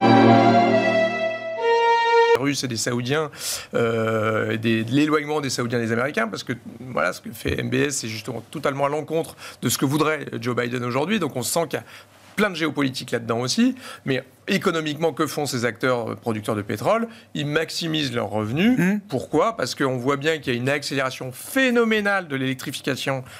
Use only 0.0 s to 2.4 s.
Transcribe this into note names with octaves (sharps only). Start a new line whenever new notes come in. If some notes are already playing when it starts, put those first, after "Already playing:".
Already playing: A#2 G3 C#4 E4 G5
F5
E5
A#4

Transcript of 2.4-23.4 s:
Russes et des Saoudiens, euh, de l'éloignement des Saoudiens et des Américains, parce que voilà, ce que fait MBS, c'est justement totalement à l'encontre de ce que voudrait Joe Biden aujourd'hui. Donc on sent qu'il y a plein de géopolitique là-dedans aussi, mais économiquement, que font ces acteurs euh, producteurs de pétrole? Ils maximisent leurs revenus. Mmh. Pourquoi? Parce qu'on voit bien qu'il y a une accélération phénoménale de l'électrification